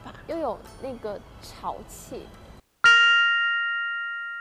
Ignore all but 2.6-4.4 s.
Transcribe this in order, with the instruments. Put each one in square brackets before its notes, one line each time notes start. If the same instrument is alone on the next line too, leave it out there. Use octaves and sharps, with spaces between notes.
[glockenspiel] F6 A#6 F7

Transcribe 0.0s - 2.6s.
又有那个潮气，